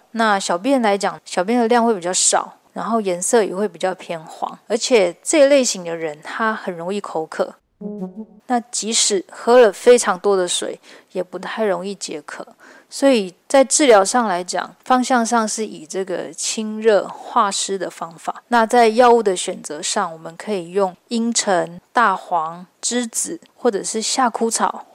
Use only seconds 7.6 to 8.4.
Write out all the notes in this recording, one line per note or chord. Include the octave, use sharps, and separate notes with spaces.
F#3 G#3
F#3
A3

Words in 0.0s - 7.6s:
那小便来讲，小便的量会比较少，然后颜色也会比较偏黄。而且这类型的人，他很容易口渴。